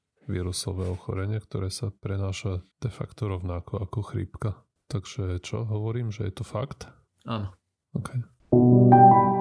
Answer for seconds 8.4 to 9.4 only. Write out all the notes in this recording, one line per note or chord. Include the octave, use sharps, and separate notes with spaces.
B2
G3
G3 G5
G3 B5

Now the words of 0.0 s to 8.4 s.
vírusové ochorenie, ktoré sa prenáša de facto rovnako ako chrípka. Takže čo, hovorím, že je to fakt? Áno. Okay.